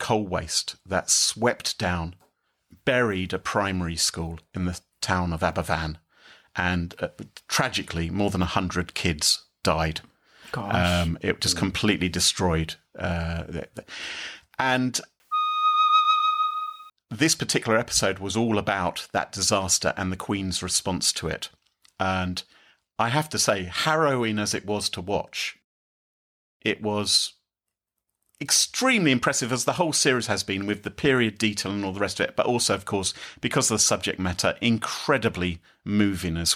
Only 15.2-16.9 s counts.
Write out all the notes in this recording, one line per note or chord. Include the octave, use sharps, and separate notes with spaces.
D#6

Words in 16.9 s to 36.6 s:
this particular episode was all about that disaster and the Queen's response to it. And I have to say, harrowing as it was to watch, it was extremely impressive as the whole series has been with the period detail and all the rest of it, but also, of course, because of the subject matter, incredibly moving as